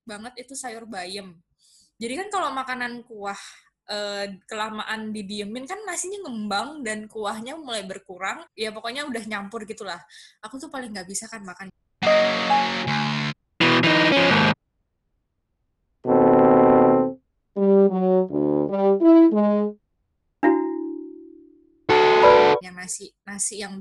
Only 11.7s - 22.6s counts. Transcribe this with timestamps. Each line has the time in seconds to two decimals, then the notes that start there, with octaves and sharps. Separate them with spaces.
12.03 F#3 A#3 D#5 F#5
12.50 G#5
12.87 D2
13.61 B2 E3
13.84 E3 D#4
14.12 F3 C#4
14.29 D#2 G#2
16.06 D#2 B2 C4 A4
17.57 G3
17.89 F#3
18.30 D2
18.68 G3
19.00 E4
19.32 G#3
20.43 D4 E4 F#4
21.89 F#4 A4
22.23 B4 D5 B5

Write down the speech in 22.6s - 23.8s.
yang nasi, nasi yang